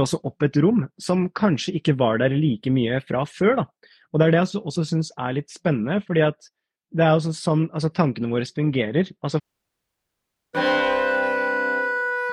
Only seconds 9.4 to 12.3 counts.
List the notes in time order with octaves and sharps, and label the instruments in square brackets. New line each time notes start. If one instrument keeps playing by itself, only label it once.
[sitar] G2 C4 [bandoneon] B4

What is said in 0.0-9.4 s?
også opp et rom som kanskje ikke var der like mye fra før. da. Og det er det jeg også syns er litt spennende, fordi at det er jo sånn altså tankene våre fungerer. altså